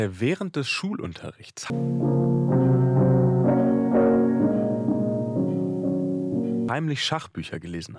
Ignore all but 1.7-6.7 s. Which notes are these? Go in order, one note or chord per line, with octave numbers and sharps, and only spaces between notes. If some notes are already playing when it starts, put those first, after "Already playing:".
Already playing: C#3 F3 A#3
C#3 F3 A#3
C3 F#3 C4
C3 F#3 C4
A#3 C#4 F#4 A#4 C#5
A#3 C#4 F#4 A#4 C#5
A#2 G#3 D#4
A#2 G#3 D#4
D#3 F#3 C#4
D#3 F#3 C#4
A#2 F#3 A#3